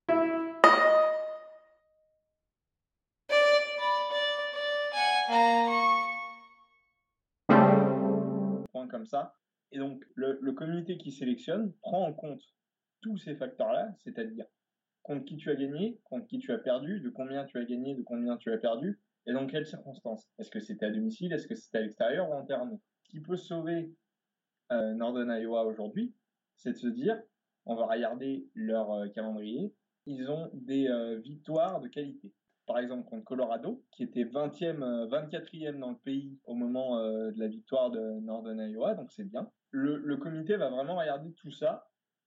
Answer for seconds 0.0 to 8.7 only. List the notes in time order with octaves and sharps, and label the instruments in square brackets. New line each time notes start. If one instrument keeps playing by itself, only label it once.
[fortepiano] E4
[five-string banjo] D#5
[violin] D5
[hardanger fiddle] D5 B5
D5
D5
F#5 G#5
A#3 A#5
C#6
[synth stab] C#3 G3 A3 C4